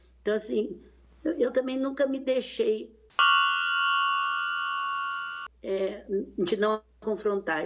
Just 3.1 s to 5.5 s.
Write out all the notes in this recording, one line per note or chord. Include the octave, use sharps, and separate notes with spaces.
C#6 D6 F6 F#6 F7 F#7